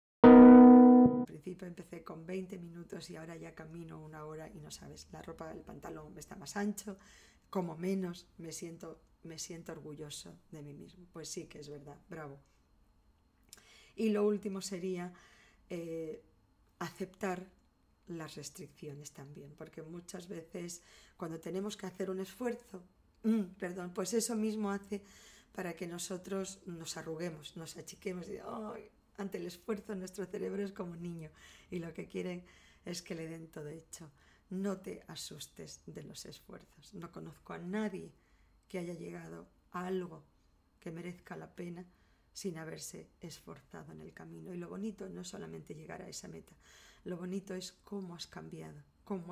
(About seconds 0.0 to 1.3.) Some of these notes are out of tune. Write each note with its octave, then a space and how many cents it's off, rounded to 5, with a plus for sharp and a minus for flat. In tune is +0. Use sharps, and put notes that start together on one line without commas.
B3 +15 D#4 +15 A#4 +0